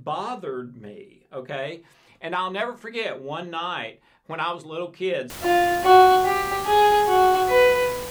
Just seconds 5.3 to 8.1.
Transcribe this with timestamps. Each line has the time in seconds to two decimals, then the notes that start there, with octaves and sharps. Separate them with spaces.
5.43 F4
5.84 F#4
6.25 G4
6.66 G#4
7.07 F#4
7.49 B4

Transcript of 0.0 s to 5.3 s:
bothered me okay and i'll never forget one night when i was a little kid